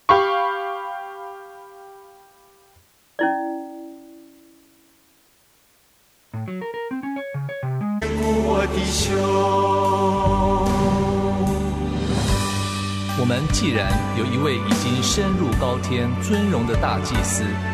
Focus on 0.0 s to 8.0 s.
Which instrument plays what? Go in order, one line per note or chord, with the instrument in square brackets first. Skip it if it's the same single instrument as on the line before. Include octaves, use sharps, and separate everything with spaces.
[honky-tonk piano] G4 F5 B5 C#6
[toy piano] C#4 E4 D5
[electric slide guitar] A2
F#3
A#4
A#4
C4
C#4
C#5
C#3
C#5
C3
G#3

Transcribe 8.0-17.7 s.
固我的胸。我们既然有一位已经升入高天尊荣的大祭司，